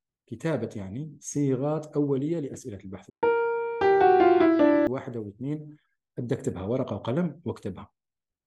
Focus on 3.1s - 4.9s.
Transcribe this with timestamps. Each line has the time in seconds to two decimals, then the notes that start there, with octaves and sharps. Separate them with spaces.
3.23 A#4
3.81 G4
4.01 F#4
4.20 F4
4.40 E4
4.59 D4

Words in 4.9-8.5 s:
واحد أو اثنين أبدأ أكتبها. ورقة وقلم واكتبها.